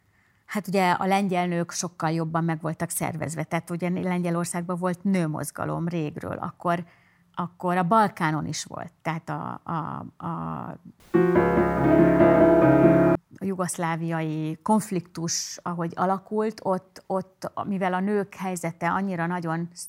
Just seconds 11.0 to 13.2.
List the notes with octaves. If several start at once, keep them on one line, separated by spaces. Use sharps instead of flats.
F3 F#4
C#2
C#2
C#3
D#4
E4
F3 F4
C#2 E4
D#4
C#2 E4
C#3 D#4
F3 E4